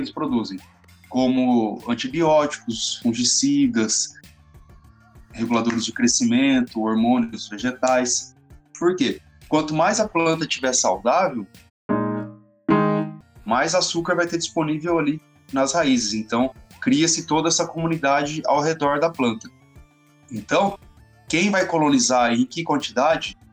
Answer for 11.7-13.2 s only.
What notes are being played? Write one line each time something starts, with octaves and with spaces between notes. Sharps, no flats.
A#2 G#3 D#4
D#3 G#3 D#4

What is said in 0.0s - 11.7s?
eles produzem, como antibióticos, fungicidas, reguladores de crescimento, hormônios vegetais. Por quê? Quanto mais a planta estiver saudável,